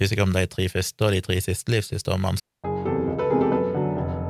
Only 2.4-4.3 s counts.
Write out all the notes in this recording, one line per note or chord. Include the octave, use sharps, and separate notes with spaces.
F#1 G#4
E2 C3 G4 A4
C#2
A4 B4
C3 E3 G#3 B3 G#4 A#4
G4 A4
F#2 A4 B4
D3 F#3
F1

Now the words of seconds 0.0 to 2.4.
usikker om de tre første og de tre siste livstidsdommene